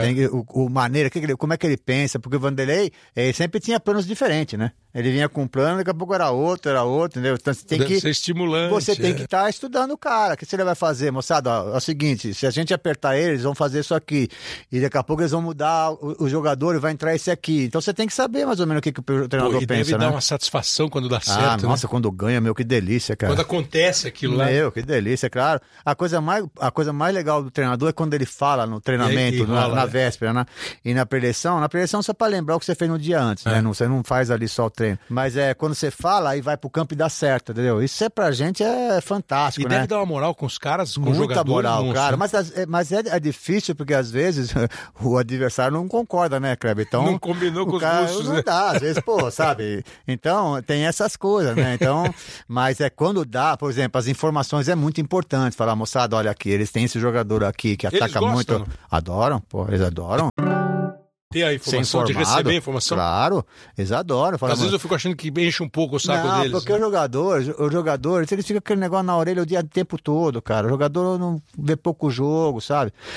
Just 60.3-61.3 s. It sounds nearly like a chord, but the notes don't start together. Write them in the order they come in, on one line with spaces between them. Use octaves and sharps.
D3 F#3 D4 G4